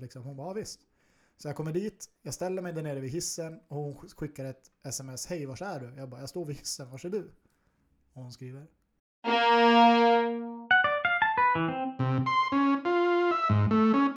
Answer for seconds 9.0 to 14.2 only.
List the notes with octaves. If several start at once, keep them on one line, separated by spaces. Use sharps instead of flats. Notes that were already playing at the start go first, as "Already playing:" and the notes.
A#3
F#5
D5
F5
A5
B4
E3
C4
C3
C6
C#4
F4
E5
G#2
A3
C#4